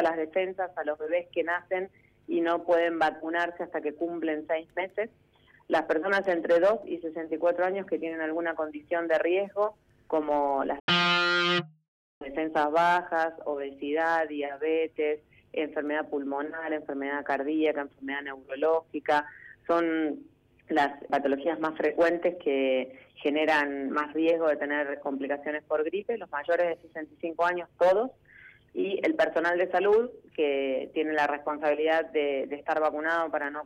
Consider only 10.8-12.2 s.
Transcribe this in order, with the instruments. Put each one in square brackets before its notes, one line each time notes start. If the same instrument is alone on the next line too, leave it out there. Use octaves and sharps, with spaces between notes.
[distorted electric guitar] F3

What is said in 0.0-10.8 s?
las defensas a los bebés que nacen y no pueden vacunarse hasta que cumplen seis meses las personas entre 2 y 64 años que tienen alguna condición de riesgo, como las